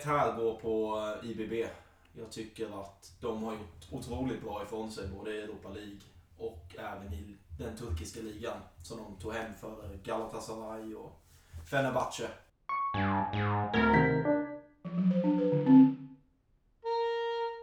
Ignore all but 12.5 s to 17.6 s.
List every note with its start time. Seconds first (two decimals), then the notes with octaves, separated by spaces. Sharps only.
12.69 C#6
12.94 G2 G#5
13.33 G#2
13.73 D1 D2 A#4 G#6
13.93 C3 D#3 G6 B6
14.25 D4
14.85 F3
14.98 F#3
15.11 C5
15.24 D4
15.38 B4
15.52 D3
15.66 C4
16.85 A#4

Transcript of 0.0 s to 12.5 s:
här går på eh, IBB. Jag tycker att de har gjort otroligt bra ifrån sig både i Europa League och även i den turkiska ligan som de tog hem för Galatasaray och Fenerbahce